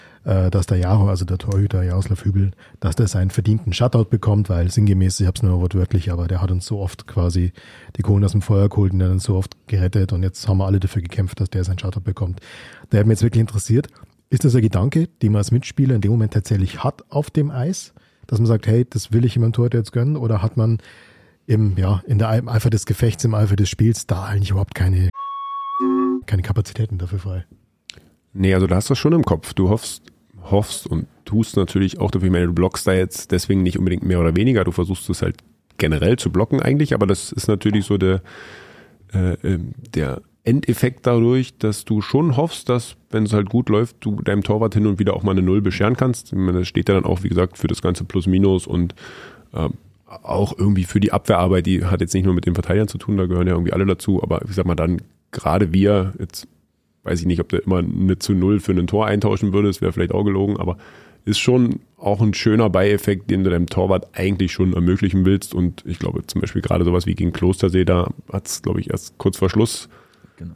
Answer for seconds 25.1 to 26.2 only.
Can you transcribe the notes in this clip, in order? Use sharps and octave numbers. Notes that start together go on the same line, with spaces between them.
C#6
C4 F#4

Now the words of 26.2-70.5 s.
keine Kapazitäten dafür frei? Nee, also du hast das schon im Kopf. Du hoffst, hoffst und tust natürlich auch dafür, ich meine, du blockst da jetzt deswegen nicht unbedingt mehr oder weniger, du versuchst es halt generell zu blocken eigentlich, aber das ist natürlich so der, äh, ähm, der Endeffekt dadurch, dass du schon hoffst, dass, wenn es halt gut läuft, du deinem Torwart hin und wieder auch mal eine Null bescheren kannst. Meine, das steht ja dann auch, wie gesagt, für das ganze Plus-Minus und ähm, auch irgendwie für die Abwehrarbeit, die hat jetzt nicht nur mit den Verteidigern zu tun, da gehören ja irgendwie alle dazu, aber ich sag mal dann, gerade wir, jetzt weiß ich nicht, ob du immer eine zu Null für ein Tor eintauschen würdest, wäre vielleicht auch gelogen, aber ist schon auch ein schöner Beieffekt, den du deinem Torwart eigentlich schon ermöglichen willst. Und ich glaube, zum Beispiel gerade sowas wie gegen Klostersee, da hat es, glaube ich, erst kurz vor Schluss, Genau.